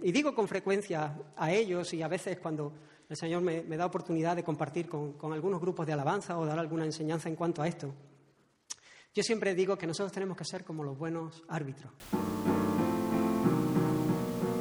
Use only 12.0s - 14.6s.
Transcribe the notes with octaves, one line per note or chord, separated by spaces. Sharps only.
G2 D#3 F#3 A3
G2 D#3 F#3 A3
A2 F3 A3 C4
A2 F3 A3 C4
E2 C3 D#3 F#3
E2 C3 D#3 F#3
B2 F#3 A#3
B2 F#3 A#3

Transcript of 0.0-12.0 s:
Y digo con frecuencia a ellos y a veces cuando el Señor me, da oportunidad de compartir con, algunos grupos de alabanza o dar alguna enseñanza en cuanto a esto, yo siempre digo que nosotros tenemos que ser como los buenos árbitros.